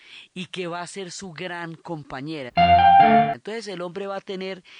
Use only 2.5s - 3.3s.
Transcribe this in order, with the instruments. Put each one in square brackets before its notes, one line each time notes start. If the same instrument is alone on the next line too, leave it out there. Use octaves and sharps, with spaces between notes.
[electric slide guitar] F2 F5
G5
D3 A3 F5